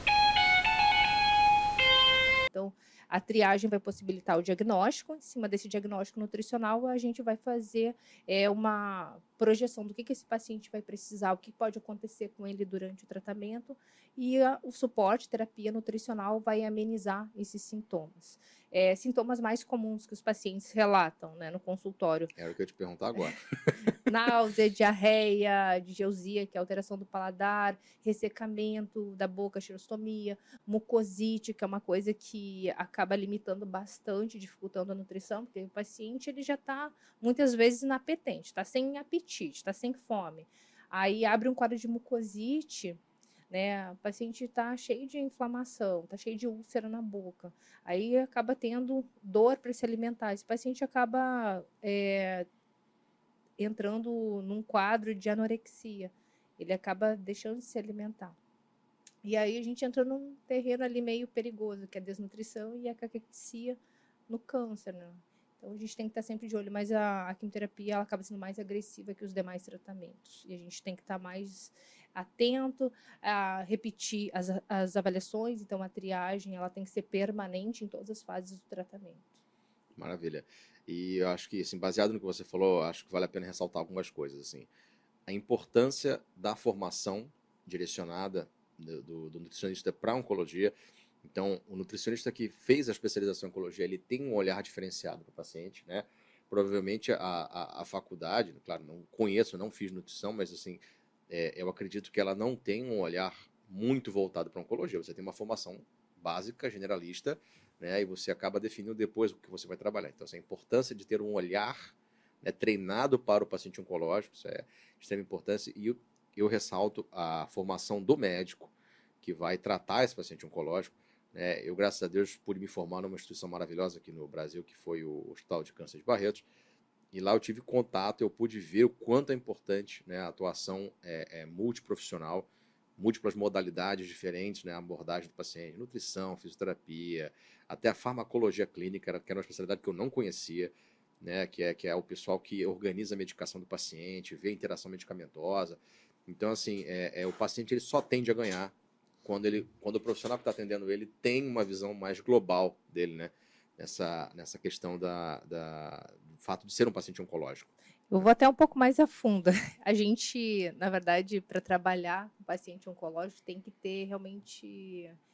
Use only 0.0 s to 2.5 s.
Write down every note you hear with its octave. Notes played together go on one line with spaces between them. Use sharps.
G#5
F#5
A5
G#5
F#5
G#5
C5